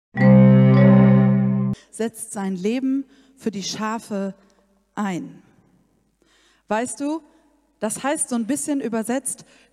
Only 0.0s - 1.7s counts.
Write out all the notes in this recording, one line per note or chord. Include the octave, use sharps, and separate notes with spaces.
C3 G3 C5
G3 C#5